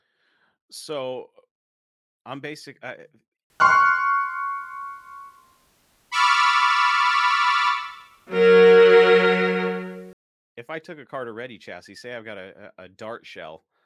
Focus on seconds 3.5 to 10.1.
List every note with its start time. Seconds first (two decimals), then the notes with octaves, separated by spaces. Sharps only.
3.60 C6 C#6 F6 F#6
6.11 B5 C#6 D6 E6 F6 A6
8.31 F#3 A#4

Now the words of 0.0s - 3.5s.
So I'm basic. I,